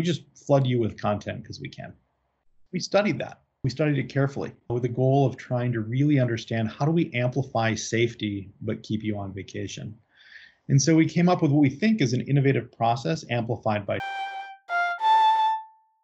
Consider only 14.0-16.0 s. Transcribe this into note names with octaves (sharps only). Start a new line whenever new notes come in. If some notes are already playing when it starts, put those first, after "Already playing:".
Already playing: G5
F5
A5